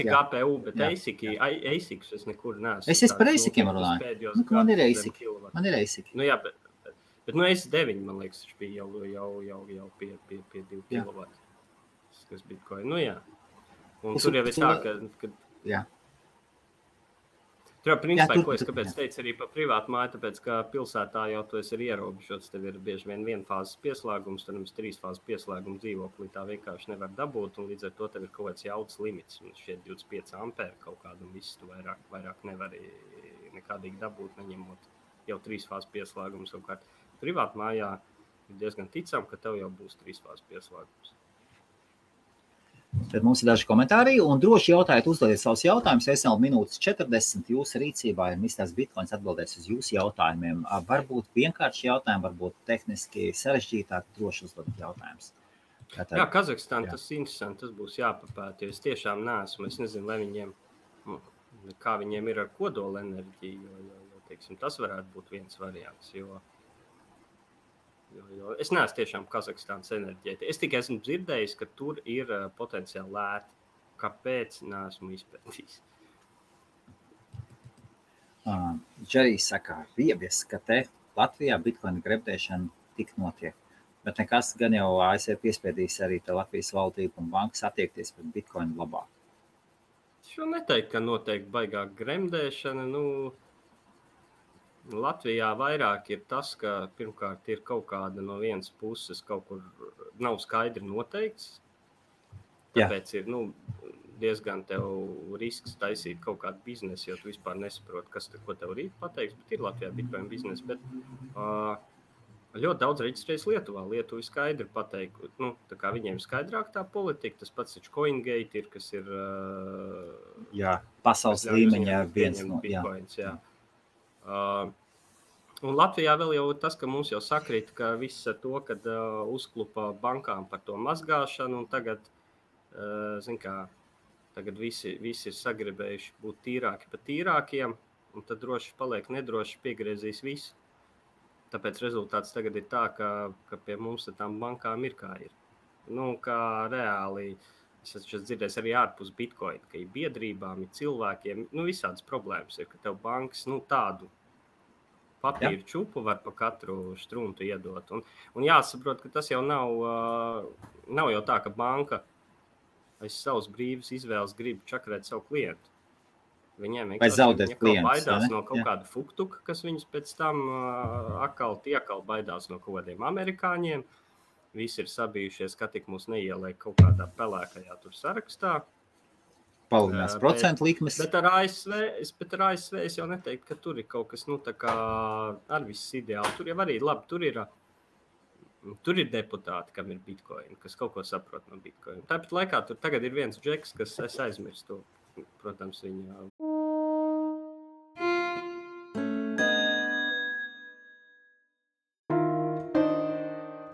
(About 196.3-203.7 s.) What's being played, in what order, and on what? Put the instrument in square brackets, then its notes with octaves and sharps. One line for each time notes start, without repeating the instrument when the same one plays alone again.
[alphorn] D#4
[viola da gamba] F4
[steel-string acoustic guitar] A3 C#4
[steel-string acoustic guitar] B3 D4 D#5 [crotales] G#6
[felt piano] D#3 E4 F4 [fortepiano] A#4
[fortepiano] D#3 D4 C5 [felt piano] D#5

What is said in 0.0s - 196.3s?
ir jā. GPU, bet ASICI, ASICs es nekur neesmu. Es esmu par ASICiem runāju. Nu, man ir ASIC. Man ir ASIC. Nu, jā, bet, bet, nu, S9, man liekas, viņš bija jau, jau, jau, jau pie, pie, pie 2 kW. Kas Bitcoin, nu jā. Un tur jau ir tā, ka, ka jā. Tur jau principā, jā, tur, ko es kāpēc jā. teicu arī par privātu māju, tāpēc, ka pilsētā jau tu esi ierobežots. Tev ir bieži vien viena fāzes pieslēgums, tad mums trīs fāzes pieslēguma dzīvoklī tā vienkārši nevar dabūt. Līdz ar to tev ir kaut kāds jauts limits. Un šie 25 ampēri kaut kādu visu tu vairāk, vairāk nevari nekādīgi dabūt, neņemot jau trīs fāzes pieslēgumus. Savukārt privātu mājā ir diezgan ticam, ka tev jau būs trīs fāzes pieslēgums. Tad mums ir daži komentāri, un droši jautājiet, uzdodiet savus jautājumus. Es vēl minūtes 40 jūsu rīcībā ir Misters Bitcoins atbildēs uz jūsu jautājumiem. Varbūt vienkārši jautājumi, varbūt tehniski sarežģītāk, droši uzdodiet jautājumus. Tātad, jā, Kazahstāna jā. tas ir interesanti. Tas būs jāpapēta. Es tiešām neesmu. Es nezinu, viņiem, nu, kā viņiem ir ar kodola enerģiju. Jo, jo, jo, teiksim, tas varētu būt viens variants. Jo, Jo, jo es neesmu tiešām Kazahstānas enerģētiķis. Es tikai esmu dzirdējis, ka tur ir uh, potenciāli lēti. Kāpēc? Nesmu izpētījis. Uh, Džerijs saka, riebies, ka te Latvijā bitkoina grebdēšana tik notiek. Bet nekas gan jau ASV piespiedīs arī Latvijas valdību un bankas attiekties pret bitkoinu labāk. Šo neteikt, ka noteikti baigā gremdēšana. Nu, Latvijā vairāk ir tas, ka pirmkārt ir kaut kāda no vienas puses kaut kur nav skaidri noteikts. Tāpēc Jā. ir nu, diezgan risks taisīt kaut kādu biznesu, jo tu vispār nesaproti, kas te, tev rīt pateiks. Bet ir Latvijā bitkoina biznesa. Bet, uh, Ļoti daudz reģistrējas Lietuvā. Lietuva ir skaidri pateikta, nu, viņiem ir skaidrāk tā politika. Tas pats ir CoinGate, ir, kas ir uh, jā, pasaules līmeņa viens no bitcoins. Uh, Un Latvijā vēl jau tas, ka mums jau sakrīt, ka viss ar to, kad uh, uzklupa bankām par to mazgāšanu, un tagad, uh, zin kā, tagad visi, visi ir sagribējuši būt tīrāki par tīrākiem, un tad droši paliek nedroši piegriezīs visu. Tāpēc rezultāts tagad ir tā, ka, ka pie mums tām bankām ir kā ir. Nu, kā reāli es esmu dzirdējis arī ārpus Bitcoin, ka ir biedrībām, ir cilvēkiem, nu, visādas problēmas ir, ka tev bankas nu, tādu papīra ja. čupu var pa katru strūnu iedot. Un, un jāsaprot, ka tas jau nav, uh, nav jau tā, ka banka aiz savas brīvas izvēles grib čakarēt savu klientu. Viņiem vienkārši klients, baidās ne? no kaut Jā. kāda fuktuka, kas viņus pēc tam uh, atkal tiekal baidās no kaut kādiem amerikāņiem. Visi ir sabijušies, ka tik mūs neieliek kaut kādā pelēkajā sarakstā palielinās procentu likmes. Bet ar ASV, es, bet ar ASV es jau neteiktu, ka tur ir kaut kas nu, ar viss ideāli. Tur jau arī labi, tur ir. Tur ir deputāti, kam ir bitkoini, kas kaut ko saprot no bitkoina. Tāpat laikā tur tagad ir viens džeks, kas es aizmirstu, protams, viņa